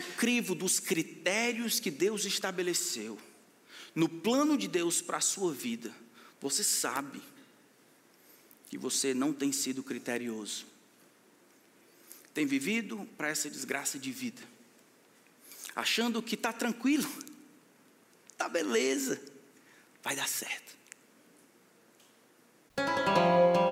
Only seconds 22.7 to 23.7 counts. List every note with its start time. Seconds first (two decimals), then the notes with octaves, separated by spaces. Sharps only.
22.78 C#4
22.87 E4
22.97 C#4
23.06 G3
23.15 F3
23.54 G3